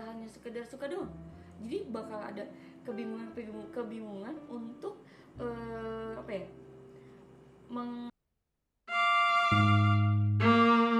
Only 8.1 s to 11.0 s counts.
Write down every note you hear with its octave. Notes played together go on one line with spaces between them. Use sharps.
F5 D6
G#2
A#3 D6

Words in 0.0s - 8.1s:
hanya sekedar suka doang jadi bakal ada kebingungan kebingungan, untuk eh, apa ya meng